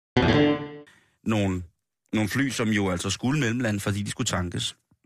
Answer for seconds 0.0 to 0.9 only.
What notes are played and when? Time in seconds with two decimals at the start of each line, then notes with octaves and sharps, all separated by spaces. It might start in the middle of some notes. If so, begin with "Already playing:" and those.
0.17 B2
0.22 E2
0.28 A2
0.34 D3